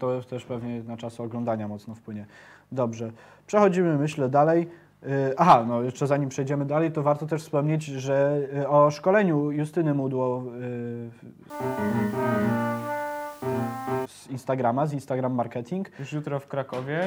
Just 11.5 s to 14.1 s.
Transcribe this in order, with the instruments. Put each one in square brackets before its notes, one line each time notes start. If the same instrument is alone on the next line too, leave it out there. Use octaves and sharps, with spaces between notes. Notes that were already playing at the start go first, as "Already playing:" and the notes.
Already playing: [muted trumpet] D4
[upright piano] C3
G#2
A#2
G#2
[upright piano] C3 [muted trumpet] D#4
[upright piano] A#2
G#2
A#2
[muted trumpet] D4
D4
[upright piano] C3
[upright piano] A#2 [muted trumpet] C4
[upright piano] C3